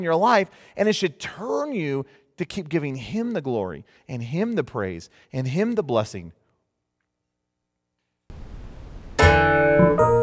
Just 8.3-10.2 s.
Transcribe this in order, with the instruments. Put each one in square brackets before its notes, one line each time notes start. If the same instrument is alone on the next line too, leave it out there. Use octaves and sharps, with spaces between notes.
[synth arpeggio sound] E2 A6 [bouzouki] D3 E3
[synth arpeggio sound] F3
[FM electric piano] A#2 A#4 D#5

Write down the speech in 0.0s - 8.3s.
your life, and it should turn you to keep giving Him the glory and Him the praise and Him the blessing.